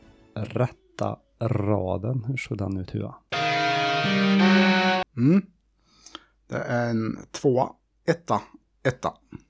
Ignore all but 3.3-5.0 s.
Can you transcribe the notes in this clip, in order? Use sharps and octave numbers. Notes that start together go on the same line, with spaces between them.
D#3 G#4 F5
G3
F#3 F#4 G5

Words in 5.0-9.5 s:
Mm. Det är en tvåa, etta, etta.